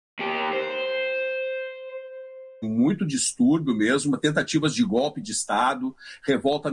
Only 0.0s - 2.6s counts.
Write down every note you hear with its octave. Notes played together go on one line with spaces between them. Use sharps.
D#2 G4
C5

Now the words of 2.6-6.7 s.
muito distúrbio mesmo, tentativas de golpe de Estado, revolta